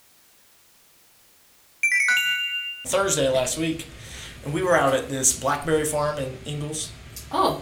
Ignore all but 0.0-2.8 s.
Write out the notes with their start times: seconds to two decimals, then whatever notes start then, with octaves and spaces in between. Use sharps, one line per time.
1.83 D7
1.92 B6
2.00 C#7
2.08 F#6
2.17 F7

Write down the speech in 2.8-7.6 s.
Thursday last week, and we were out at this blackberry farm in Ingalls. Oh,